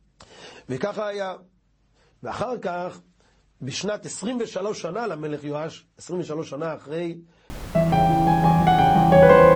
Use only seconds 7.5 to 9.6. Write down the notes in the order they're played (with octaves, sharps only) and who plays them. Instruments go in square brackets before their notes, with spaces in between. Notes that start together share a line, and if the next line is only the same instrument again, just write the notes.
[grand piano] E2 E5
C#3 G5
E3
E2 G#5
E2 G#5
E2
F#5
C#3 G5
E2
E2 C#5
B4
E2 C5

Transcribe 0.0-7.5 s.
וככה היה. ואחר כך, בשנת 23 שנה למלך יואש, 23 שנה אחרי